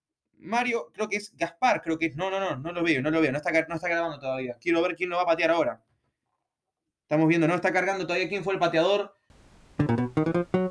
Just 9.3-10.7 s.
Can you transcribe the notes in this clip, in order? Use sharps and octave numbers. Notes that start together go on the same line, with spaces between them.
D3
A#2
B2
D#3
E3
F3
F#3